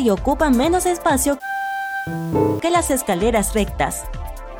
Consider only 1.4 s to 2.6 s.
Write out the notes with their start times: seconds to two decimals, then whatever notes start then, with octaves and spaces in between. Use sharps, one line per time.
1.43 G5
2.07 E3
2.33 G#2 C3 C#4 A4 B4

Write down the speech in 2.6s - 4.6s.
que las escaleras rectas.